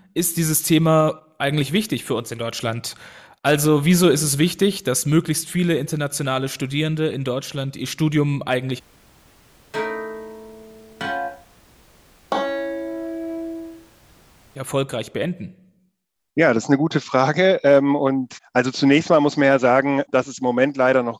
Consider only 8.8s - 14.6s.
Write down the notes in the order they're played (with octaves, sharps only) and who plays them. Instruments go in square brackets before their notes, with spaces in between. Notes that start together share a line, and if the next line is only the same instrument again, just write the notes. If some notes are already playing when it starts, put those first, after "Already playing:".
[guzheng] A3 D#4 E4 A#4
C#4 F4 B4 F#5 G5 A5
[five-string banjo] C#4 [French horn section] E4